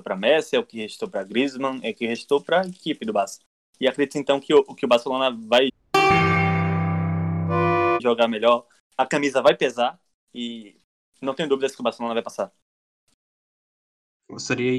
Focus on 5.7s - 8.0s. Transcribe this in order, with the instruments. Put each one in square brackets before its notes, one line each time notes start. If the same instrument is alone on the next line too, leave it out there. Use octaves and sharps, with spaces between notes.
[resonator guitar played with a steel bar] G4
[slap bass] G2 E3
[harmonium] F4 B4 D5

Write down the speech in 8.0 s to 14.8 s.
jogar melhor, a camisa vai pesar e não tenho dúvidas que o Barcelona vai passar. Gostaria